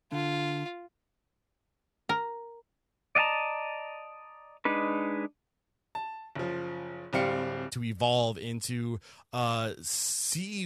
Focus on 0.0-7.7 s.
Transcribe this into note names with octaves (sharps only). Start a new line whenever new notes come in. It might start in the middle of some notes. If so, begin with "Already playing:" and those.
D3 F4
A#4
D5 D#5 F5 A5 A#5
G#3 D4 D#4 B4
A5
F#1 F3
D1 G3 C4 F5 C#7